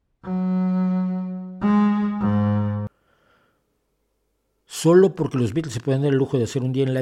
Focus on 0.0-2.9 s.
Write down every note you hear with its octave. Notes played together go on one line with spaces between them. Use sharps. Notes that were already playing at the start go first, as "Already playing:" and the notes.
F#3
G#3
G#2